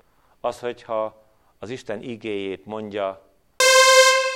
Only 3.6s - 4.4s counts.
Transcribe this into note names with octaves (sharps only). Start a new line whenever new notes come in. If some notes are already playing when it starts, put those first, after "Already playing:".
Already playing: C5